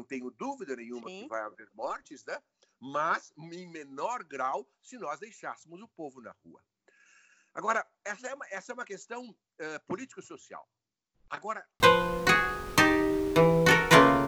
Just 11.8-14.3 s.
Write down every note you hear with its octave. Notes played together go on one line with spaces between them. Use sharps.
F3 B4 C5
F#4 G#4
D#4 G4 A5
E3
F#4 A4 A#4
C#3 A3 A#3 F4 A#4 B4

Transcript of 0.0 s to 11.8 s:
tenho dúvida nenhuma Sim. que vai haver mortes, né? mas em menor grau se nós deixássemos o povo na rua. Agora, essa é uma, essa é uma questão uh, político-social. Agora,